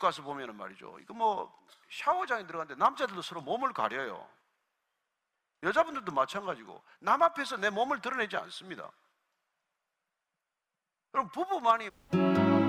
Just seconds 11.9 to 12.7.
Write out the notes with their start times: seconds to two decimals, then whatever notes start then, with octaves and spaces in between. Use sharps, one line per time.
12.13 F#3 C#4 E4
12.35 G#2